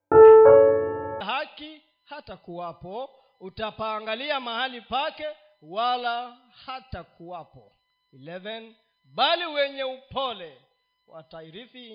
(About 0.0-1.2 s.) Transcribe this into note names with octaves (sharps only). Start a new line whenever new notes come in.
A4
C#5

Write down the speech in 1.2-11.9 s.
haki hata kuwapo utapaangalia mahali pake wala hata kuwapo 11 bali wenye upole watairithi